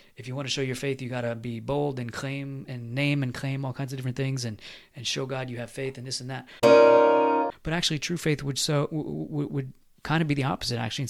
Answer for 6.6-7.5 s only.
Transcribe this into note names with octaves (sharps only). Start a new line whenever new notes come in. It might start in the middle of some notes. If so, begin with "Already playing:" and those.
C#4 D#4 F4 A#4 D5